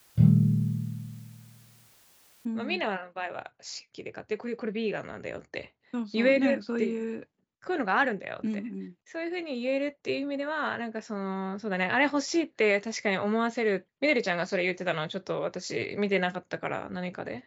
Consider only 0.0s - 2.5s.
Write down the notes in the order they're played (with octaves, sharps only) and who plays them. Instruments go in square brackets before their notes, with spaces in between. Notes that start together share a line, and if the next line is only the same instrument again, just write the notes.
[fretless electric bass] A#2 D#3 G3 A3